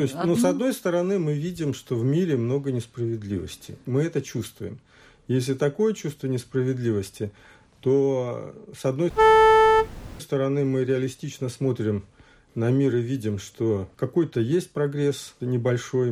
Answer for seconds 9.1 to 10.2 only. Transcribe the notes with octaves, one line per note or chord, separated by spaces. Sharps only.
A4